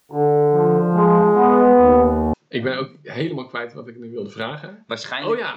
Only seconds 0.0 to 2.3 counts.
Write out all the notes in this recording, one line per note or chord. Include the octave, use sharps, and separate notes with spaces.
D3
F3
G#3
B3
D#2